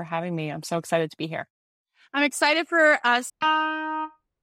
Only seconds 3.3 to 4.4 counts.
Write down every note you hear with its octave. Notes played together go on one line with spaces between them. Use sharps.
D#4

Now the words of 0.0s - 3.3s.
having me. I'm so excited to be here. I'm excited for us